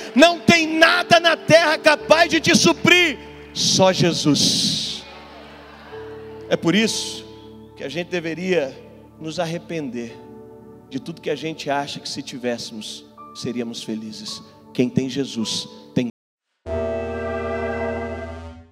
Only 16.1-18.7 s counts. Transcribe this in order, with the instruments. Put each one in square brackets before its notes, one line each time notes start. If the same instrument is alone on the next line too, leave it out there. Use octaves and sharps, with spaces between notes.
[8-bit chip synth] E2 [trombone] A#2 [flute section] G4 E5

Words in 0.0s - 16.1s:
não tem nada na terra capaz de te suprir, só Jesus. É por isso que a gente deveria nos arrepender de tudo que a gente acha que se tivéssemos seríamos felizes. Quem tem Jesus tem